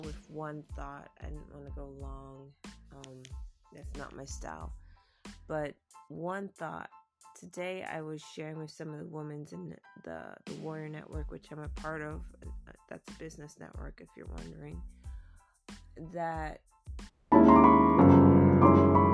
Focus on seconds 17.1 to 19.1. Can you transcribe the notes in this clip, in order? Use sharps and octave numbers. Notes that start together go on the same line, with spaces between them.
D#2 D#3 G#3 C#4 E4 A5 B5
A#5 C6
D6
B5 C#6
G1 F#2 C#3 F3
F#2 D#3 G#3 C#4 E4 C6 D6
B5 C#6